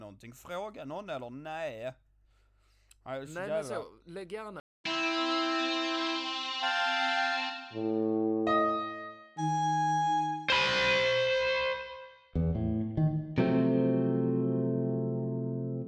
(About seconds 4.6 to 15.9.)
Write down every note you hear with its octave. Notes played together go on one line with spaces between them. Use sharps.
C4 E4
F5 G5 A5
A2
D#5
D#3 G#5
C5 B5
E2
A2
D#3
C3 F3 F#3 A3 C4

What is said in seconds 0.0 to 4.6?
någonting? Fråga någon eller nej. Nej, men så, lägg gärna